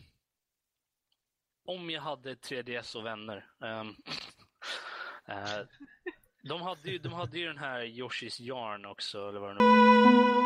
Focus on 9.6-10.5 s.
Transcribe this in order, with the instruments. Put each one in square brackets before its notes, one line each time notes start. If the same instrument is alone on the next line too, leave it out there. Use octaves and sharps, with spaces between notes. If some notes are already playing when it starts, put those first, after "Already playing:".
Already playing: [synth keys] A3 [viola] B4
[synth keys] B3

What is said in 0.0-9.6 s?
Uh, om jag hade 3DS och vänner. Um, uh, de hade, ju, de hade ju den här Yoshis Yarn också, eller vad det nu